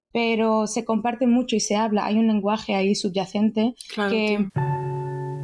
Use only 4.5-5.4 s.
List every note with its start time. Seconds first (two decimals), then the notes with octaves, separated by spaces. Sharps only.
4.56 C#3 F#4 A5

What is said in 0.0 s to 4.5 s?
Pero se comparte mucho y se habla, hay un lenguaje ahí subyacente Claro, que tío.